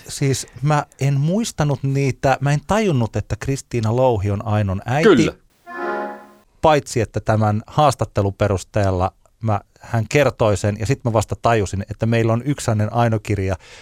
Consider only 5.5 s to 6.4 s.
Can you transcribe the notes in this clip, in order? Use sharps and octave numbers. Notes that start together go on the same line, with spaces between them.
F#3 G#3 B3 C#4 F4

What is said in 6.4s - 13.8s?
paitsi että tämän haastattelun perusteella mä, hän kertoi sen ja sitten mä vasta tajusin, että meillä on yksinen ainokirja,